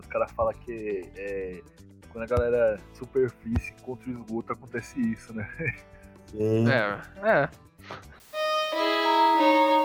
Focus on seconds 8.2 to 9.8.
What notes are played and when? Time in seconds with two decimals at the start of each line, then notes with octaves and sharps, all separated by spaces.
8.35 D#5
8.75 E4 G#4
9.05 A#5
9.37 D#4 C#5